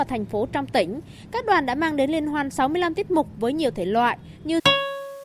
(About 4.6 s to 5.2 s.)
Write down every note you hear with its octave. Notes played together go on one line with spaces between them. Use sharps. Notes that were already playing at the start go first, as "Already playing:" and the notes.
C#5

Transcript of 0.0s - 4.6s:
thành phố trong tỉnh, các đoàn đã mang đến liên hoan 65 tiết mục với nhiều thể loại như